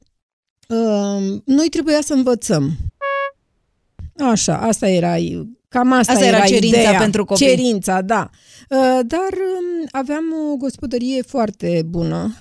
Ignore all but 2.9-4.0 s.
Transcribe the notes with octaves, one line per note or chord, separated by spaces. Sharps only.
C#5